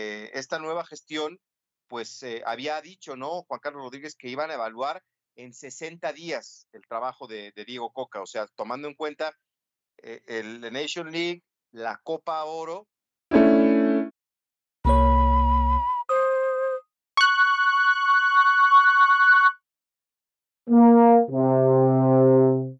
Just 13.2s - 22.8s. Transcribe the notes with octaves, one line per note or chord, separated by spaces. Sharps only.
A3 C#4 D4 E4
C2 A#3 C#5 B5
C5 D#6
C#6 F#6
A#3
C3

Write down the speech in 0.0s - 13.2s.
esta nueva gestión, pues eh, había dicho, ¿no? Juan Carlos Rodríguez, que iban a evaluar en 60 días el trabajo de, Diego Coca, o sea, tomando en cuenta eh, el, Nation League, la Copa Oro,